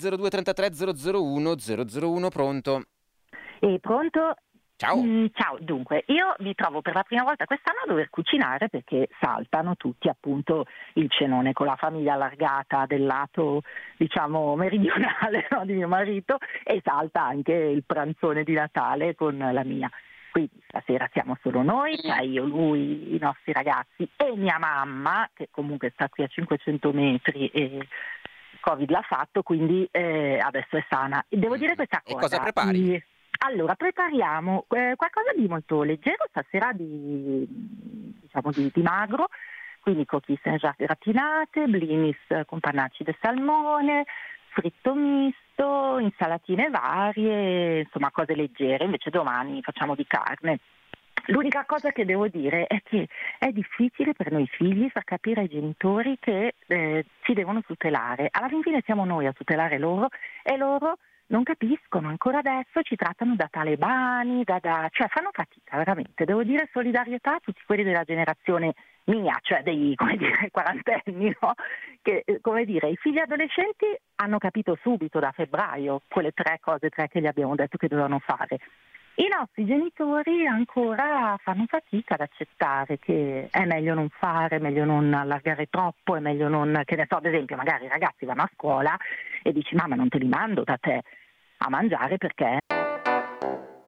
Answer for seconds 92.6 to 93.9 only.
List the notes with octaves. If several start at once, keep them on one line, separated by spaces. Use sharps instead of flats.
E2 D4
B2 B3 D4
C2